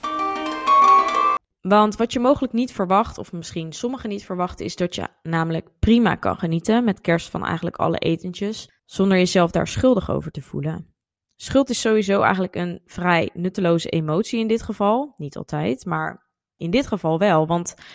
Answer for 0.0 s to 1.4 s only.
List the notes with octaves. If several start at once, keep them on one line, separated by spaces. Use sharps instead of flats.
D#4 D6
G4
D#4
C6
C5
D#5 C#6
G4 D6
C#6
E4
D6
C5